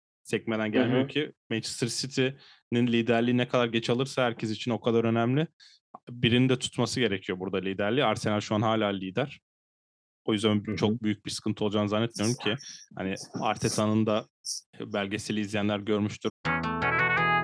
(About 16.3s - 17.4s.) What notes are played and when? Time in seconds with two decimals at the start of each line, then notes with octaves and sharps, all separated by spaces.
16.45 E2 C#4
16.63 A3
16.82 B2 C#4
16.91 E4
16.99 E2 F#4
17.09 F#4
17.17 E3 G#4